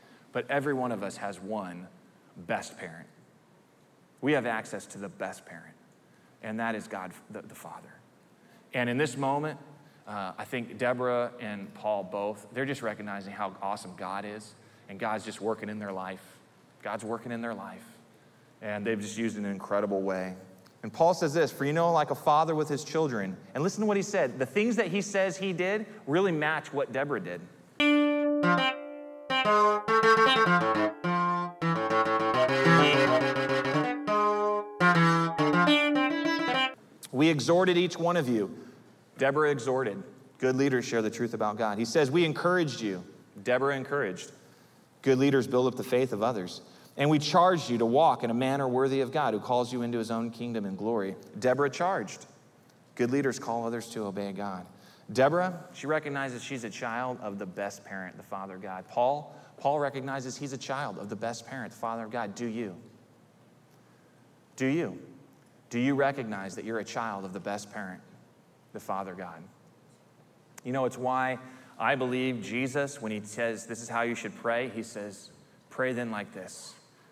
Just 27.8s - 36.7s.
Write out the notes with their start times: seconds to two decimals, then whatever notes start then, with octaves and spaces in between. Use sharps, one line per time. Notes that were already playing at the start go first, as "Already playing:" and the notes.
Already playing: D4
28.43 F3
28.58 C4
29.30 C4
29.45 G#3
29.88 A3
30.03 A3
30.17 A3
30.26 C4
30.36 A3
30.46 F3
30.61 A2
30.75 G#2
31.04 F3
31.62 E3
31.76 A2
31.90 A2
32.05 A2
32.20 A2
32.34 B2
32.48 C3
32.65 E3
32.78 D3
32.93 C3
33.07 B2
33.21 C3
33.36 C3
33.49 C3
33.65 C3
33.74 D3
33.83 B3
34.07 G#3
34.80 F3
34.95 E3
35.38 D3
35.53 F3
35.67 D4
35.95 C4
36.10 E4
36.25 E4
36.39 E4
36.48 B3
36.54 C4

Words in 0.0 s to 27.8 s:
But every one of us has one best parent. We have access to the best parent, and that is God the, the Father. And in this moment, uh, I think Deborah and Paul both, they're just recognizing how awesome God is. And God's just working in their life. God's working in their life. And they've just used it in an incredible way. And Paul says this For you know, like a father with his children. And listen to what he said. The things that he says he did really match what Deborah did.